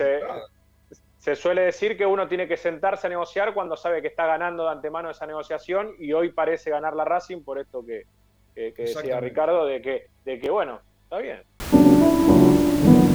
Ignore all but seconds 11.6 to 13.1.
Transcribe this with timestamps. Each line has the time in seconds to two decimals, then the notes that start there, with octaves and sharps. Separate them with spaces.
11.72 C#2 C#3 F#3 A#3 D4
12.01 E4
12.27 C#2 C#3 F#3 A#3 D4
12.82 G1 F#2 E3 B3